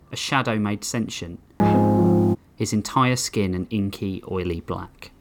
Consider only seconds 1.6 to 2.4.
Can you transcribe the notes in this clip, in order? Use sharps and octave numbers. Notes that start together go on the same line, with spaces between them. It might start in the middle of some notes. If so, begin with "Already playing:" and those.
Already playing: G#2 F3
C4
F3